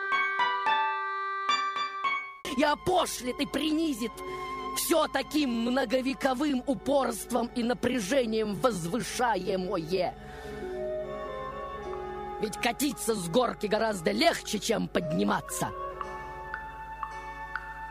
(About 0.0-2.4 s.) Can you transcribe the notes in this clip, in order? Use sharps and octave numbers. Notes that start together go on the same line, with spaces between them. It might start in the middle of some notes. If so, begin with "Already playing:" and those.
Already playing: G4
C#6
B5
A5
D6
D6
C#6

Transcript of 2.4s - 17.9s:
и опошлит, и принизит. Все таким многовековым упорством и напряжением возвышаемое. Ведь катиться с горки гораздо легче, чем подниматься.